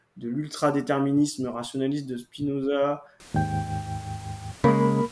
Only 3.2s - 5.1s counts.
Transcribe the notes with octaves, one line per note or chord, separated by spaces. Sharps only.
D#2 G#2 G5
C#3 G#3 A#3 A#4 B5